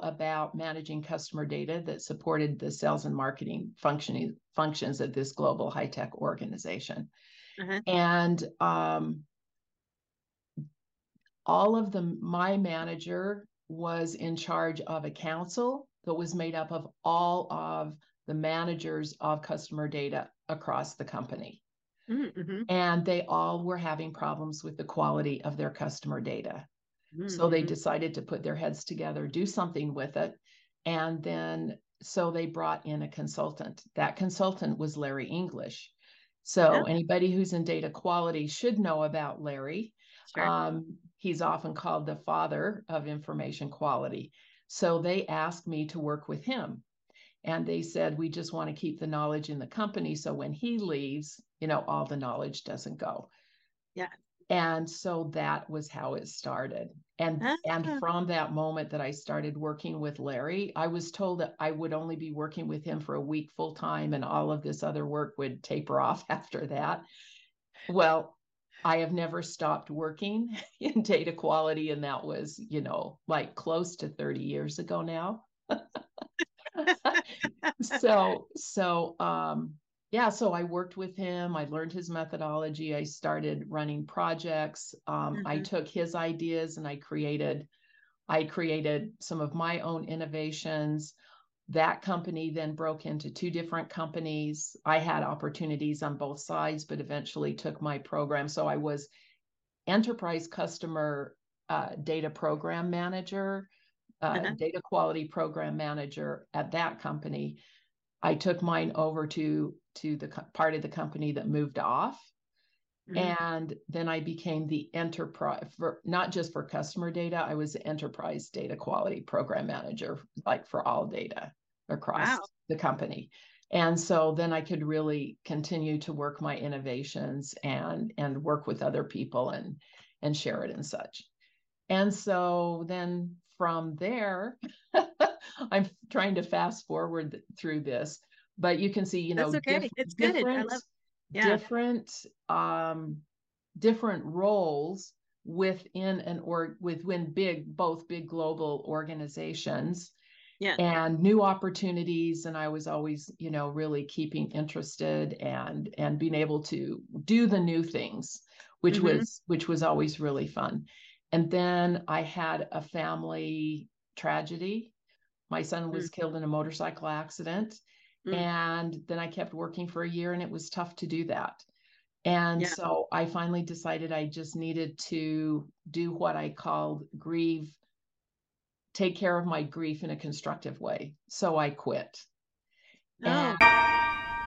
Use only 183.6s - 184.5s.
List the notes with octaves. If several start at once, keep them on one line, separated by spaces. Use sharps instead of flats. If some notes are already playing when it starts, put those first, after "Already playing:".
A#5 D6 G6 A#6 D7